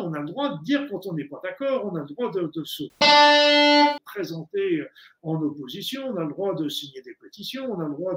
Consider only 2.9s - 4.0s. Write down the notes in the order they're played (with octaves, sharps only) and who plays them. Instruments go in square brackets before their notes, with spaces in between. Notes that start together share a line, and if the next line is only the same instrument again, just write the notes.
[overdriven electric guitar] D4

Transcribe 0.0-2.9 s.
on a le droit de dire quand on n'est pas d'accord, on a le droit de, se